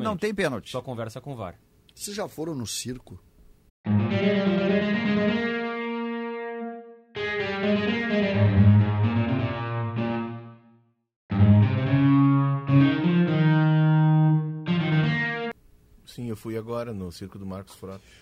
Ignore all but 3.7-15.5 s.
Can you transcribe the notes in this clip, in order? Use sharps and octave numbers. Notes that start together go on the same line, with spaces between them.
G#2
A#2
G3
G#3
G3
F3
G3
G#3
G#3
A#3
G#3
G#3
A#3
G#3
G3
G#3
G#3
A#3
G#3
G3
G#2
G2
G#2
G#2
A#2
A#2
C3
A#2
A#2
G2
G#2
C3
C3
C#3
C#3
D#3
F3
D#3
F3
D#3
D#3
A#3